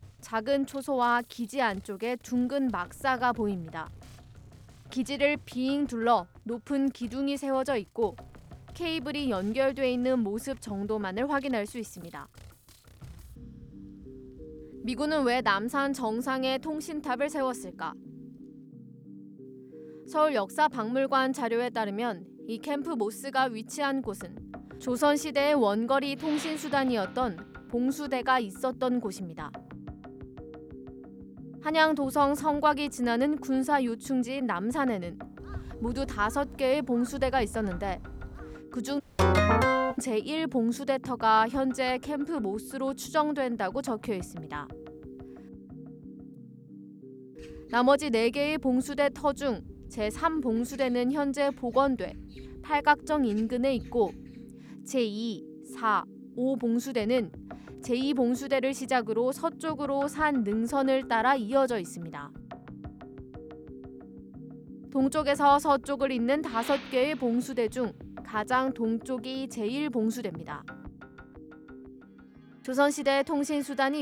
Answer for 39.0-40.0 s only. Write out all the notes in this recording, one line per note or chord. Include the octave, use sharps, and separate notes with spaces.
F2 F#3 G3 B4
G#3 D#5
A#3 A4 A5
C4 C5 F5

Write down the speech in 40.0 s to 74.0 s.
제1 봉수대 터가 현재 캠프 모스로 추정된다고 적혀 있습니다. 나머지 4개의 봉수대 터중 제3봉수대는 현재 복원돼 팔각정 인근에 있고 제2, 4, 5 봉수대는 제2봉수대를 시작으로 서쪽으로 산 능선을 따라 이어져 있습니다. 동쪽에서 서쪽을 잇는 다섯 개의 봉수대 중 가장 동쪽이 제1봉수대입니다. 조선시대 통신수단이